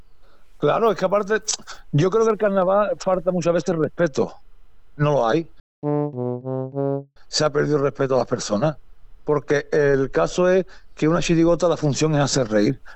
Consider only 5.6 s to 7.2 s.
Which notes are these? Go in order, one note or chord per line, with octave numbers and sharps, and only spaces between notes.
D3
B2
C3
C#3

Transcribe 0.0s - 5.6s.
Claro, es que aparte, yo creo que el carnaval falta muchas veces respeto. No lo hay.